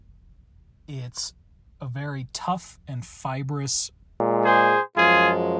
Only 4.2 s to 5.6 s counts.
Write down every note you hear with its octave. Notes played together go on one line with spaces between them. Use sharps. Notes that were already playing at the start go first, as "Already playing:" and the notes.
Already playing: A#2 G#3
G#4 C5
F#2 F3 G#3 F4 G#4